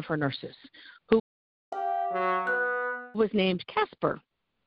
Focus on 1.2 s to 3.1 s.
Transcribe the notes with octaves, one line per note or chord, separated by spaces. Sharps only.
G4 F5
F#3
B3 F#6